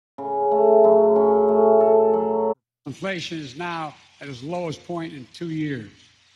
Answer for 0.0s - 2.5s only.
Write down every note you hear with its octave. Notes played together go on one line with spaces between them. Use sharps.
C#3
A3
F#2
C#4
A3
A4
F#3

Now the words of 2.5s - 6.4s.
Inflation is now at its lowest point in two years,